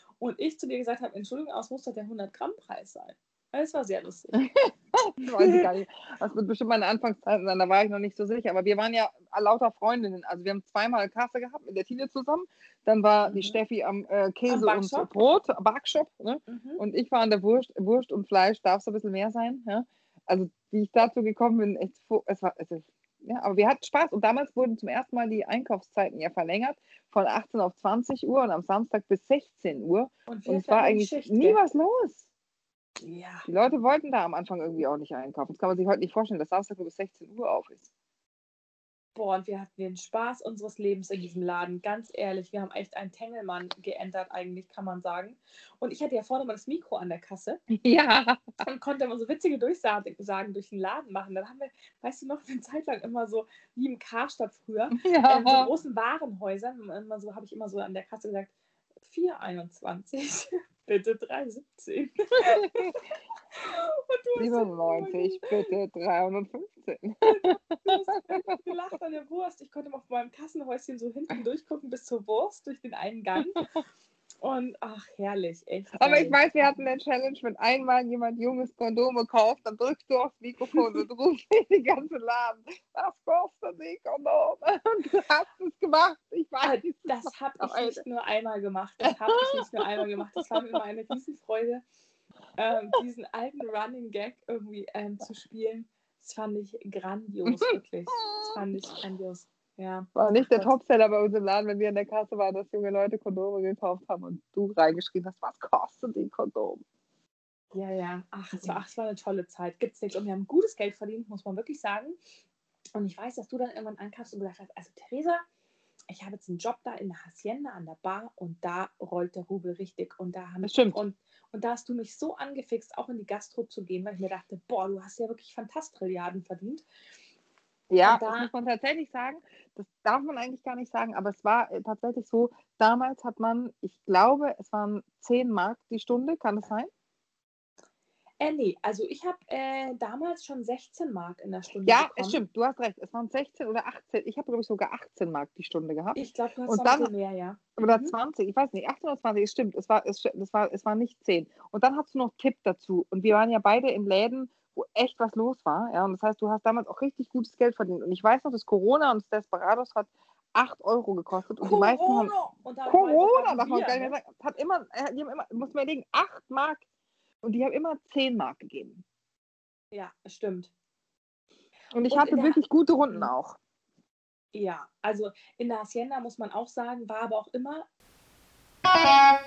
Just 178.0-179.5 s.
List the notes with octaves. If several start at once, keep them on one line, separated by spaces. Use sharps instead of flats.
F#4
E4
C#4